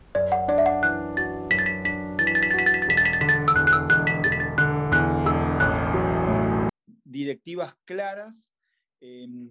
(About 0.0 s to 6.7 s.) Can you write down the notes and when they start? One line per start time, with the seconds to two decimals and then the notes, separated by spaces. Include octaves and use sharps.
0.15 F#2 D5
0.32 F#5
0.48 D4 D5
0.58 E5
0.66 F#5
0.82 E3 F#6
1.17 F#4 A6
1.50 F#2 B6
1.59 A6
1.66 B6
1.85 D4 B6
2.19 E3 A6
2.27 B6
2.35 A6
2.43 B6
2.51 A6
2.54 F#4
2.59 B6
2.66 A6
2.74 B6
2.82 A6
2.88 E1 B6
2.97 A6
3.05 B6
3.13 A6
3.21 D3 B6
3.29 A6
3.48 E6
3.55 E2 F#6
3.67 F#6
3.73 E6
3.89 E1 F#6
4.07 B6
4.24 E1 A6
4.32 B6
4.40 A6
4.58 D3 F#6
4.92 E2 F#6
5.26 E1 E6
5.60 A1 F#6
5.94 F#3
6.28 A2